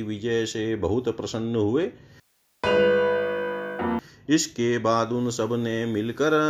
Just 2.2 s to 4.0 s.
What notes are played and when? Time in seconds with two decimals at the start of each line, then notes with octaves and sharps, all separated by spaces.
2.64 G1 G#3 B4 F7
3.79 F2 A#3